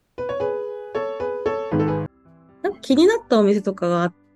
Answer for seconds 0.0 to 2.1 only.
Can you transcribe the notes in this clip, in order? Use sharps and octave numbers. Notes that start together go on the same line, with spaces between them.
B4
C#5
G#4 B4
A4 C#5
G#4 B4
A4 C#5
G#1 G#2 D#3 B4
A4
G#4 B4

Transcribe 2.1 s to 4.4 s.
なんか気になったお店とかが